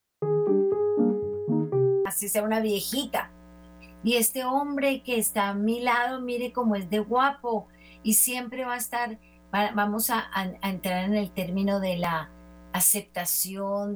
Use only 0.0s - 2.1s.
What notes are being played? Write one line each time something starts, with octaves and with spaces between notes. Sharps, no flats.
D#3 G#4
G3 D4 G4
G#2 G#4
G3 A#3 D4
G2
D#3 A#3 D#4
C3 G4